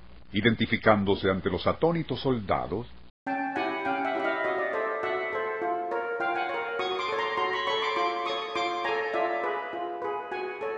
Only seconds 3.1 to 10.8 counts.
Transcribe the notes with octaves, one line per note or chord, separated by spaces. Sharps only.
C#4 G5 A5
E4 G4 F#5 G#5
C#4 F5 G5
E5 F#5
E4 G4 E5
D#5 F5
F#4 C#5 D#5
D5
A4 C5 D5 E5
F#4 E5 F#5
A4 C5
F4
A#4 C#5
F4 F5 G5
F#5 G#5
A#4 C#5
F#4 C#6 D#6
C6 D6
A4 C#5
A#5 C6
F#4 A#5 C6
B5 C#6
A4 C#5 B5 C#6
C6 D6
F4 C6 D6
A4 C#5 C#6 D#6
F4 C6 D6
A4 C#5 G#5 A#5
F4 D5 E5
G#4 B4
F4
G#4 B4
F#4 F#5 G#5
A4 C#5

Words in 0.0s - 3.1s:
Identificándose ante los atónitos soldados,